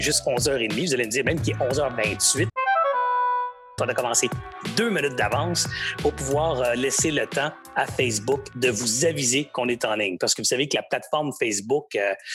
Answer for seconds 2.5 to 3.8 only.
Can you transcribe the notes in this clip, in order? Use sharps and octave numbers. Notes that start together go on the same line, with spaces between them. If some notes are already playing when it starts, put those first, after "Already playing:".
C5
G5
E5
C#5
B4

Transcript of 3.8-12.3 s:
On a commencé deux minutes d'avance pour pouvoir euh, laisser le temps à Facebook de vous aviser qu'on est en ligne. Parce que vous savez que la plateforme Facebook euh,